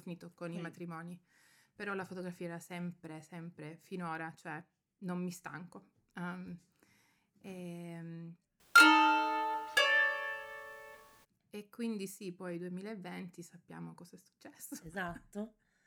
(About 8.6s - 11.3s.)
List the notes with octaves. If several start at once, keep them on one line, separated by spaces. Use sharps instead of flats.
D#4 A4 F6
A4 C#5 D5